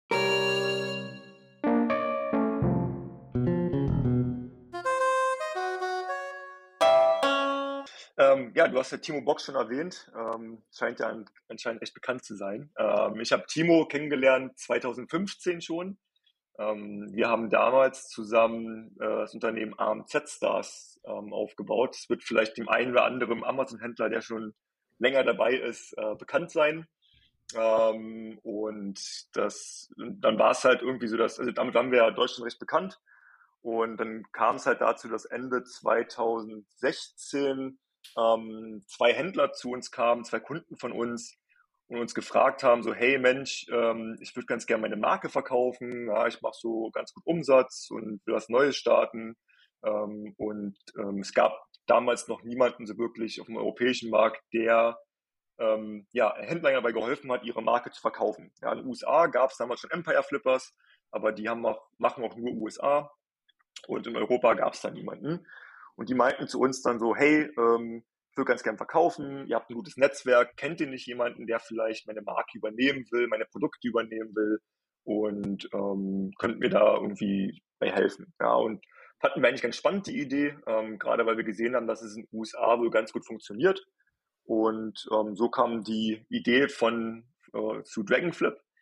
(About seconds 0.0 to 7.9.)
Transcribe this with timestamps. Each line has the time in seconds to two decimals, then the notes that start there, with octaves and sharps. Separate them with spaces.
0.11 C2 G3 A#4 C#5 F6
1.64 A#3 D4
1.90 C#5 D#5 D6
2.33 A3 C#4
2.62 C2 F3
3.35 B2
3.47 F3
3.73 C#3
3.88 E1
4.05 B2
4.73 F4
4.85 C5
5.00 C5
5.40 D#5
5.55 F#4
5.81 F#4
6.09 C#5
6.81 G3 E5
7.23 C#4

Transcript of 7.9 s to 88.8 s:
Ähm, ja, du hast ja Timo Box schon erwähnt, ähm, scheint ja anscheinend echt bekannt zu sein. Ähm, ich habe Timo kennengelernt 2015 schon. Ähm, wir haben damals zusammen äh, das Unternehmen AMZ Stars ähm, aufgebaut. Es wird vielleicht dem einen oder anderen Amazon-Händler, der schon länger dabei ist, äh, bekannt sein. Ähm, und das, dann war es halt irgendwie so, dass, also damit waren wir ja Deutschland recht bekannt. Und dann kam es halt dazu, dass Ende 2016 ähm, zwei Händler zu uns kamen, zwei Kunden von uns und uns gefragt haben, so, hey Mensch, ähm, ich würde ganz gerne meine Marke verkaufen, ja, ich mache so ganz gut Umsatz und will was Neues starten. Ähm, und ähm, es gab damals noch niemanden so wirklich auf dem europäischen Markt, der ähm, ja, Händlern dabei geholfen hat, ihre Marke zu verkaufen. Ja, in den USA gab es damals schon Empire Flippers, aber die haben auch, machen auch nur USA. Und in Europa gab es da niemanden. Und die meinten zu uns dann so, hey, ähm, würde ganz gern verkaufen, ihr habt ein gutes Netzwerk, kennt ihr nicht jemanden, der vielleicht meine Marke übernehmen will, meine Produkte übernehmen will und ähm, könnt mir da irgendwie bei helfen. Ja, und hatten wir eigentlich ganz spannend die Idee, ähm, gerade weil wir gesehen haben, dass es in den USA wohl ganz gut funktioniert. Und ähm, so kam die Idee von äh, zu Dragonflip.